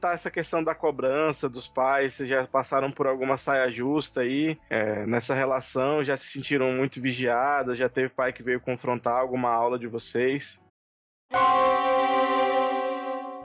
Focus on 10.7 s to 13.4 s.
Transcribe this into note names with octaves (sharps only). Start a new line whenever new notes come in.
C4 C#4 G4 F#5 C6 C#6